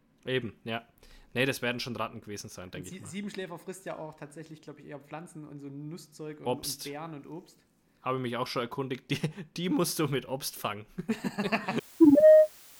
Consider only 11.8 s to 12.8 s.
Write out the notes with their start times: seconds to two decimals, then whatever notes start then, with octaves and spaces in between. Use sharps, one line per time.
12.00 E4
12.06 D4
12.11 C#4
12.16 D5
12.21 D#5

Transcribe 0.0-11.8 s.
Eben, ja. Nee, das werden schon Ratten gewesen sein, denke ich mal. Siebenschläfer frisst ja auch tatsächlich, glaube ich, eher Pflanzen und so Nusszeug und, Obst. und Beeren und Obst. Habe mich auch schon erkundigt, die, die musst du mit Obst fangen.